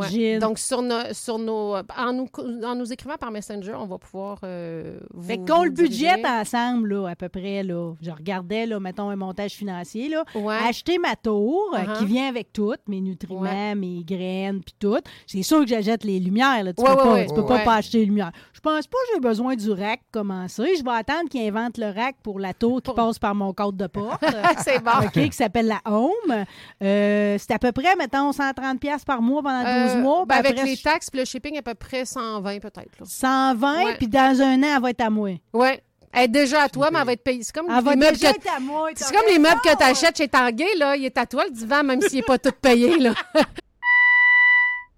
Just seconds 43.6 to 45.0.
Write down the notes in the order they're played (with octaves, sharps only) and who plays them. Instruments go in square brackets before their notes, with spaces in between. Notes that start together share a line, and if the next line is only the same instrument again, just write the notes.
[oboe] B5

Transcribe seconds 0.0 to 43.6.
Imagine. Donc, sur nos, sur nos, en, nous, en nous écrivant par Messenger, on va pouvoir euh, vous. Fait qu'on le budget ensemble, là, à peu près, là. Je regardais, là, mettons, un montage financier, là. Ouais. Acheter ma tour, euh, Uh-huh. qui vient avec tout, mes nutriments, Ouais. mes graines, puis tout. C'est sûr que j'achète les lumières, là. Tu Ouais, peux, ouais, pas, ouais. tu peux pas, Ouais. pas acheter les lumières. Je pense pas que j'ai besoin du rack commencer. Je vais attendre qu'ils inventent le rack pour la tour qui passe par mon code de porte. c'est bon. OK, qui s'appelle la Home. Euh, c'est à peu près, mettons, 130$ piastres par mois pendant 12 Euh, mois. ben, avec après, les je- taxes puis le shipping, à peu près 120 peut-être. là. 120, Ouais. puis dans un an, elle va être à moi. Ouais. Elle est déjà à toi, mais elle va être payée. C'est comme Elle va les meubles déjà que être à moi. C'est comme les meubles que tu achètes chez Tanguay, là. Il est à toi, le divan, même s'il n'est pas tout payé, là.